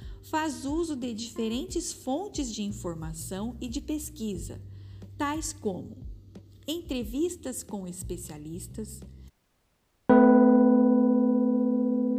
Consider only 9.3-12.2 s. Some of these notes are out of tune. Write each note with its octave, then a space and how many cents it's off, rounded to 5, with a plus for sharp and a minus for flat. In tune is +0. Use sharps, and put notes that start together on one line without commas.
A3 +0 C4 -45 B4 +0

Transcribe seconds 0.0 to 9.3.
faz uso de diferentes fontes de informação e de pesquisa, tais como entrevistas com especialistas,